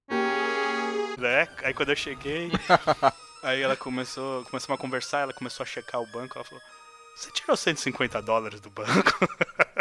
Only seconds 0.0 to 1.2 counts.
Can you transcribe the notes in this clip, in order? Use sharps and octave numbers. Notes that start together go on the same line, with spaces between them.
A#3 C#4 G4 G#4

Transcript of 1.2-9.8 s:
né? Aí quando eu cheguei, aí ela começou, começou a conversar, ela começou a checar o banco, ela falou, você tirou 150 dólares do banco?